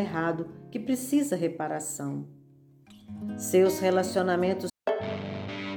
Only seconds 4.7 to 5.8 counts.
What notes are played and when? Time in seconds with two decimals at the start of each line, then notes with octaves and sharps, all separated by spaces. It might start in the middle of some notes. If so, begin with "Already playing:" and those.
4.87 A4 E5
5.01 G2 B2
5.48 G3 D4